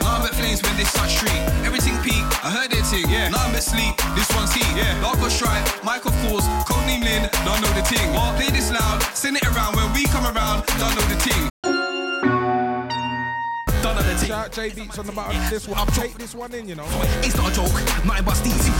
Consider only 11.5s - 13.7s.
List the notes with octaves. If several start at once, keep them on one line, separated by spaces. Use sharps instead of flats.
C#4 F4 F#4 F6
F2 B2 F#4
A#5